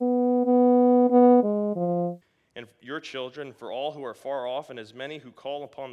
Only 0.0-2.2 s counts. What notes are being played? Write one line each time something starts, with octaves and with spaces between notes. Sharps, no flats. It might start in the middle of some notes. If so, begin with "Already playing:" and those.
Already playing: B3
B3
B3
G#3
F3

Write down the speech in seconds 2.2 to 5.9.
and your children, for all who are far off, and as many who call upon